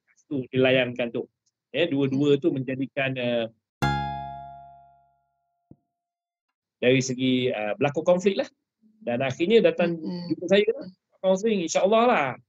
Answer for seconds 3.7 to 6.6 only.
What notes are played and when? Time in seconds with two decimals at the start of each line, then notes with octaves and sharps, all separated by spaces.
3.82 C#2 F5 G#5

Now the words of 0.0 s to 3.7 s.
Tu dilayankan tu. Ya, dua-dua tu menjadikan uh,